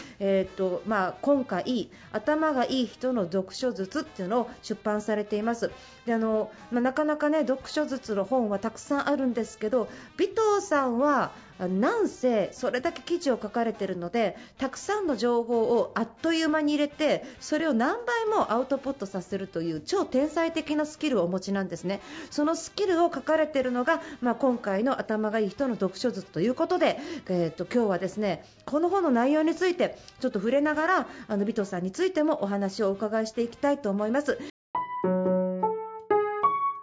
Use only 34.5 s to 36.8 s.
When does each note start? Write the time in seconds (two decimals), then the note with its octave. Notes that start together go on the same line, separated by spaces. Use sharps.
34.75 B5
35.04 F#3
35.25 F#3
35.63 A4
36.10 G#4
36.43 C#6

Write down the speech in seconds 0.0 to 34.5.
えーとまあ、今回頭がいい人の読書術っていうのを出版されています。であの、まあ、なかなかね読書術の本はたくさんあるんですけど尾藤さんはなんせそれだけ記事を書かれているのでたくさんの情報をあっという間に入れてそれを何倍もアウトプットさせるという超天才的なスキルをお持ちなんですね。そのスキルを書かれているのが、まあ、今回の頭がいい人の読書術ということで、えー、と今日はですねこの本の内容についてちょっと触れながらあの尾藤さんについてもお話をお伺いしていきたいと思います。